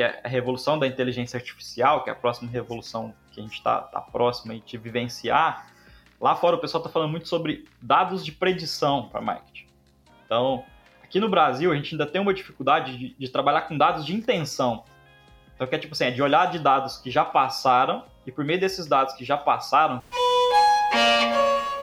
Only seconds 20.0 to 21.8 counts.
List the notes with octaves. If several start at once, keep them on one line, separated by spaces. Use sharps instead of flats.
B4
G#5
A#3 D5
C#5